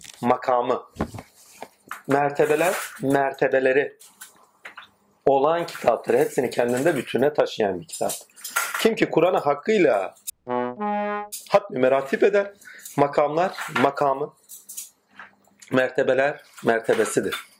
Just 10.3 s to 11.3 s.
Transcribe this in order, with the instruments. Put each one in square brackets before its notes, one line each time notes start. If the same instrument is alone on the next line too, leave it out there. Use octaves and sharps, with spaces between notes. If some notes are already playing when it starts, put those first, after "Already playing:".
[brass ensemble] B2
G#3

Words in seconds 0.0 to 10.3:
makamı. Mertebeler mertebeleri olan kitaptır. Hepsini kendinde bütüne taşıyan bir kitaptır. Kim ki Kur'an'ı hakkıyla